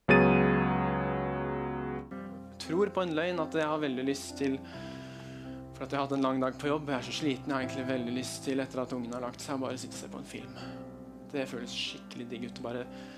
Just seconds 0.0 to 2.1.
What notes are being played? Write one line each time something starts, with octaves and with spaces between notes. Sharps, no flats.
C#2 F#3 B3 G#4 A6 D#7